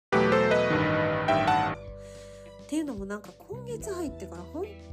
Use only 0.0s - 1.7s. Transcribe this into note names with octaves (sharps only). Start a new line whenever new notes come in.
E2 B2 F#3 A3 G4 B4
A4 C5
B4 D#5
A1 G2 D#3
A1 G2 D#3 E5 G5
F#5 A5